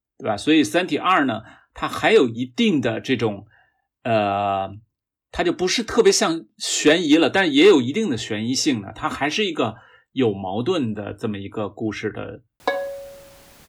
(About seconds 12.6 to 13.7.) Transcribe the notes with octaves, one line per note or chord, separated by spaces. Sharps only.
C#5 F#5